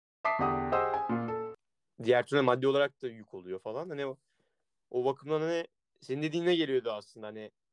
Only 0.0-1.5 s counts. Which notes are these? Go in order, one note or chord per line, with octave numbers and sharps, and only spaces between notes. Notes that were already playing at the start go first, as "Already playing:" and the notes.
E5 A5 D6 D#6 B6 C7
E2 D3 G4 F#5 D#6
G4 G#4 C5 D#5 F#5 E6
G#5
A#2 F4
A4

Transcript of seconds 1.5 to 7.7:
diğer türlü maddi olarak da yük oluyor falan. Hani o, o bakımdan hani senin dediğine geliyordu aslında hani